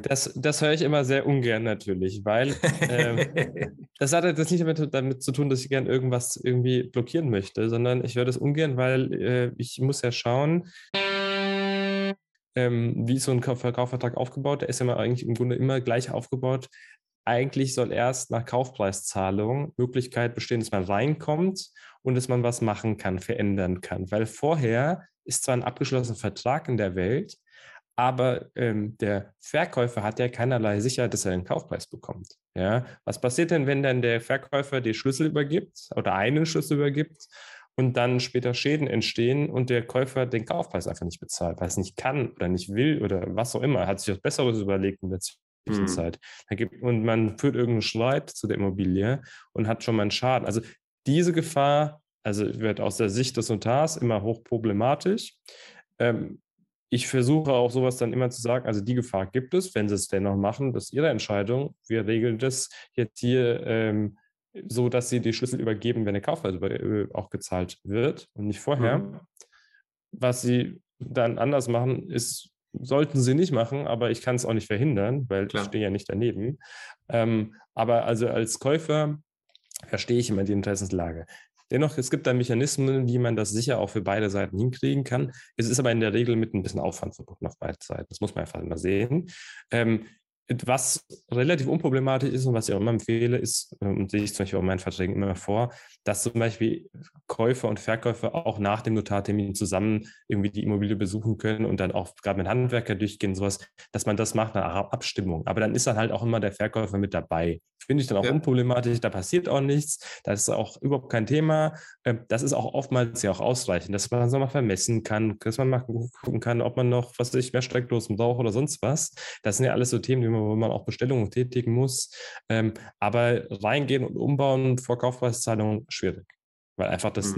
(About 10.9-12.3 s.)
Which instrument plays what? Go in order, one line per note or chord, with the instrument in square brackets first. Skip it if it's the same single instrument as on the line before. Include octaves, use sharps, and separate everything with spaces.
[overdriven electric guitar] G3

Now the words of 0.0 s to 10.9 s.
Das, das höre ich immer sehr ungern natürlich, weil ähm, das hat das nicht damit, damit, zu tun, dass ich gern irgendwas irgendwie blockieren möchte, sondern ich höre das ungern, weil äh, ich muss ja schauen,